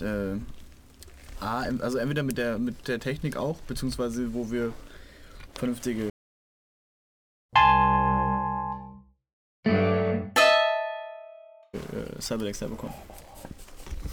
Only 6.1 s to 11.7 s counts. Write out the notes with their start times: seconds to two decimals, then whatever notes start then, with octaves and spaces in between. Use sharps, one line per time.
7.56 C2 G#5 A5 C6
9.66 G2 F#3 A3
10.36 D#5 E5 A5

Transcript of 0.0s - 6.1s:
mit äh, A, also entweder mit der mit der Technik auch, beziehungsweise wo wir vernünftige